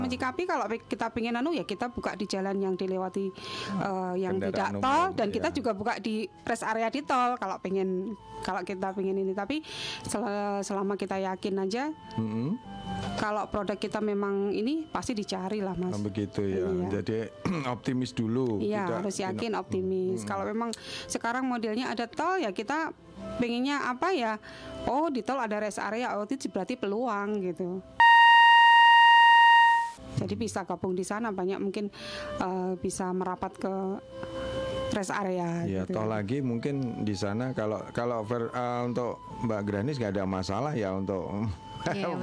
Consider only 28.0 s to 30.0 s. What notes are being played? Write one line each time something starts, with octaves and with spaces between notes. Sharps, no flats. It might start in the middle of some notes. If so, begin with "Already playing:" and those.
Already playing: A#5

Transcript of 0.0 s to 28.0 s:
menyikapi kalau kita pengen anu ya kita buka di jalan yang dilewati eh, yang Kendaraan tidak tol umum, dan kita ya. juga buka di rest area di tol kalau pengen kalau kita pengen ini tapi sel- selama kita yakin aja Mm-mm. kalau produk kita memang ini pasti dicari lah mas. Oh, begitu ya. Iya. Jadi optimis dulu. Iya Tidak- harus yakin optimis. Kalau memang sekarang modelnya ada tol ya kita pengennya apa ya? Oh di tol ada rest area, oh itu berarti peluang gitu.